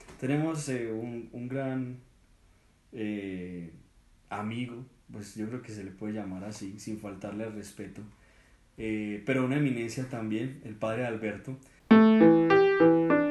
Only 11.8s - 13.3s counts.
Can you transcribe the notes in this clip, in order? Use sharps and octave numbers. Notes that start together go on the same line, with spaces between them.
A3
E3
G4
E3
D4